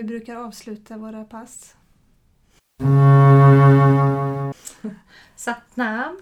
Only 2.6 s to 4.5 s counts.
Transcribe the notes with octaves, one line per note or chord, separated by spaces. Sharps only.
C#3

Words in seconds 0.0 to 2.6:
brukar avsluta våra pass?